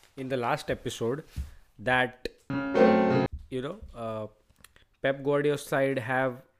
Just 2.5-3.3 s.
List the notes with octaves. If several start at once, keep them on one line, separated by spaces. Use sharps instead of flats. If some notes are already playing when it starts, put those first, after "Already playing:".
Already playing: C#3 F6
F#3 A3 C4
C#3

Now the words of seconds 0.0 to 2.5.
in the last episode that